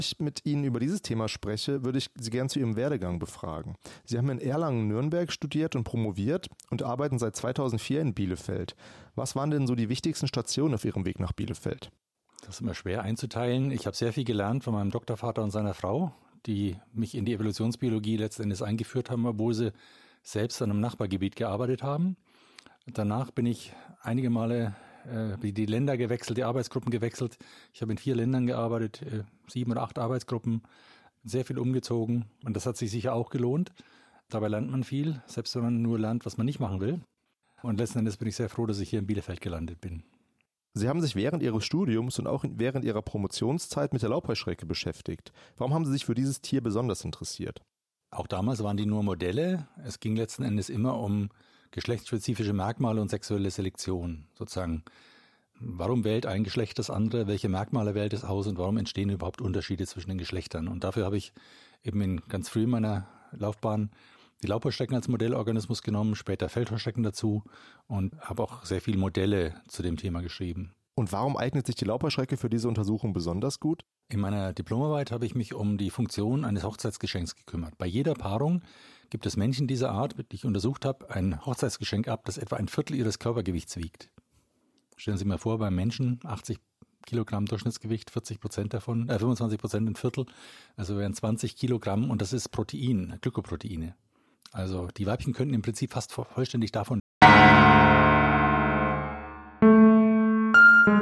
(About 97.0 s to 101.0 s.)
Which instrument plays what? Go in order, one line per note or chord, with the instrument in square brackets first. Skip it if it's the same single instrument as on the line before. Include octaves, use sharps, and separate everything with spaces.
[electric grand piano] D2 G#2 F#5 A#5 B6
A3
F6
G#3